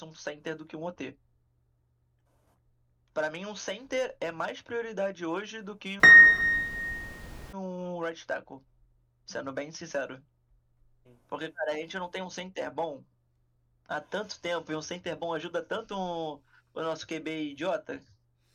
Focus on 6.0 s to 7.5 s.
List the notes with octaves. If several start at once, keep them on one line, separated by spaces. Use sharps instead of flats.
A#6